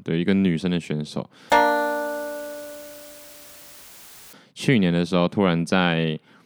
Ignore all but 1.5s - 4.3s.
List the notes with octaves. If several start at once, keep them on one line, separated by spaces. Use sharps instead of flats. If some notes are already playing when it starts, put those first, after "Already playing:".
A#3 D4